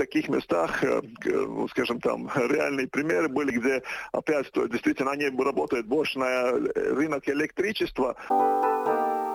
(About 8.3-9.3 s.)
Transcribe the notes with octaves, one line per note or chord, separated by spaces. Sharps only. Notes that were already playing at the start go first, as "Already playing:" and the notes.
Already playing: G3 B3 D4 G4
A4 B4
A4 B4
A#3 D#4 G4 A4